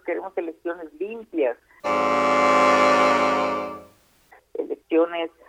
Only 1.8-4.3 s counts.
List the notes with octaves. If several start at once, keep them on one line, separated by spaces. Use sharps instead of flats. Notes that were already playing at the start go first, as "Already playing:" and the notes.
F2 G#2 F#3 D5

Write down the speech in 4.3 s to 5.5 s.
elecciones